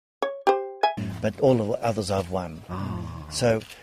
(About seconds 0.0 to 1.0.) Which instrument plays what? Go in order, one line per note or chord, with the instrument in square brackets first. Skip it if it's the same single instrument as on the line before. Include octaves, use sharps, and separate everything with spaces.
[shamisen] C#5
G4 C5
E5 G#5